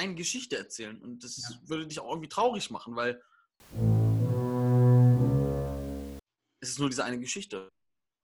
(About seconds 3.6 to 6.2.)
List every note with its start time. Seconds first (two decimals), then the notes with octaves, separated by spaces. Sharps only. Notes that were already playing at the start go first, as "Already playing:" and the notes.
3.73 A1
4.21 B2
5.16 C#2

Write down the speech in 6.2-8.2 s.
es ist nur diese eine Geschichte.